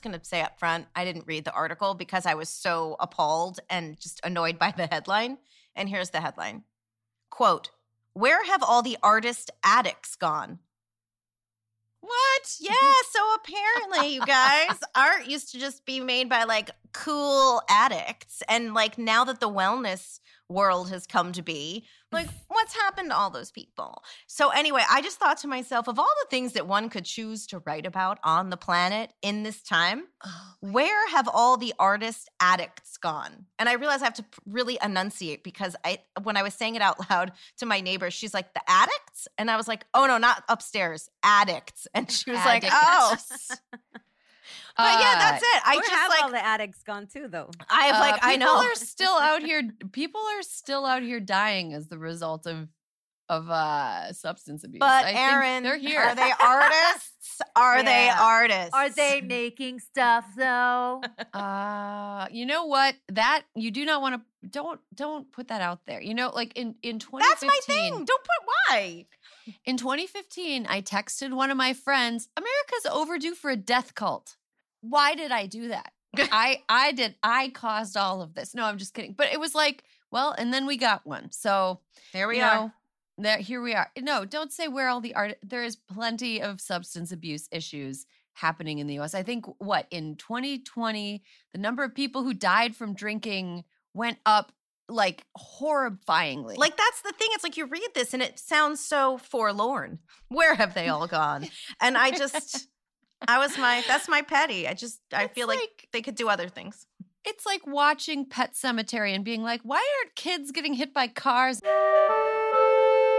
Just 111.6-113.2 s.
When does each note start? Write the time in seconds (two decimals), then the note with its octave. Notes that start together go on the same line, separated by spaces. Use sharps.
111.65 G4 D#5
111.95 D5
112.09 A4
112.24 D5
112.53 A4 C5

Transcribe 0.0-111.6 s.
going to say up front, I didn't read the article because I was so appalled and just annoyed by the headline. And here's the headline. Quote, "Where have all the artist addicts gone?" What? Mm-hmm. Yeah, so apparently, you guys, art used to just be made by like cool addicts. And like now that the wellness world has come to be, like what's happened to all those people? So, anyway, I just thought to myself of all the things that one could choose to write about on the planet in this time, oh where have all the artist addicts gone? And I realized I have to really enunciate because I, when I was saying it out loud to my neighbor, she's like, the addicts? And I was like, oh no, not upstairs, addicts. And she was like, oh. But yeah, that's it. I just have like, all the addicts gone too, though? I have Uh, like, I know people are still out here. People are still out here dying as the result of of uh substance abuse. But I think Erin, they're here. Are they artists? Are they artists? Are they making stuff though? Uh, you know what? That you do not want to. Don't don't put that out there. You know, like in in That's my thing. Don't put why. In 2015, I texted one of my friends, America's overdue for a death cult. Why did I do that? I I did I caused all of this. No, I'm just kidding. But it was like, well, and then we got one. So There we are. know, there here we are. No, don't say where all the art there is plenty of substance abuse issues happening in the US. I think what in 2020, the number of people who died from drinking went up like horrifyingly. Like that's the thing. It's like you read this and it sounds so forlorn. Where have they all gone? And I just I was my that's my petty. I just I It's feel like, like- they could do other things. It's like watching Pet Sematary and being like, why aren't kids getting hit by cars